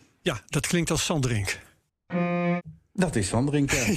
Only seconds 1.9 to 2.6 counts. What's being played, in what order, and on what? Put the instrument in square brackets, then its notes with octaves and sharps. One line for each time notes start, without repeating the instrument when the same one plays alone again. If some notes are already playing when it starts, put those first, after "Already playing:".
[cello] F3